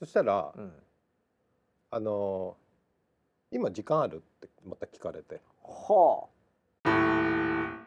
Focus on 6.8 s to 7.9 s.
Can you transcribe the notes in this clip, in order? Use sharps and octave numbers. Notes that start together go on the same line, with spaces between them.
D#1 A2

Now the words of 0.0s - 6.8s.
そしたら、うん、あの今時間ある？ってまた聞かれてはあ。